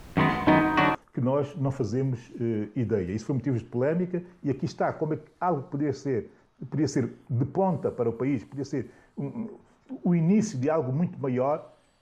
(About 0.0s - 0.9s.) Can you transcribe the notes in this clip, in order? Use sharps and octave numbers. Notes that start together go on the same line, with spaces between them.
F#2 D#3 G#3 B3
F#2 D#3 G#3 B3 D#4
D3 F#3 D4 F#4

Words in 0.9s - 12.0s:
que nós não fazemos eh, ideia. Isso foi motivo de polémica e aqui está como é que algo poderia ser, poderia ser de ponta para o país, poderia ser um, o início de algo muito maior,